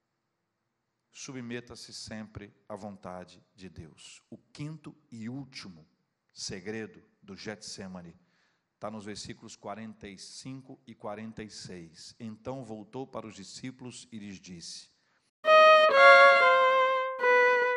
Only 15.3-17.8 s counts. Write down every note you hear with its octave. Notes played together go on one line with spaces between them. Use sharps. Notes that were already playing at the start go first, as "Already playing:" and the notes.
D#5
C#5 F5
C5
B4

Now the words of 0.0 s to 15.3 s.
Submeta-se sempre à vontade de Deus. O quinto e último segredo do Getsemane está nos versículos 45 e 46. Então voltou para os discípulos e lhes disse: